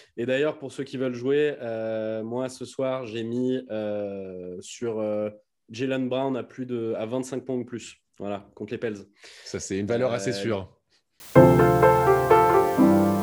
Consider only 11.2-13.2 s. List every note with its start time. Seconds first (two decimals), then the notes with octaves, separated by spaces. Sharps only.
11.35 D2 C3 F3 A4 C5
11.59 F4 A4
11.82 A4 C5
12.07 G4
12.30 F4 A4
12.49 F4
12.54 G4
12.78 G2 E3 G3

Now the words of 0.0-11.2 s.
Et d'ailleurs, pour ceux qui veulent jouer, euh, moi ce soir, j'ai mis euh, sur Jalen Brown à plus de à 25 points ou plus. Voilà, contre les Pels. Ça, c'est une valeur assez sûre.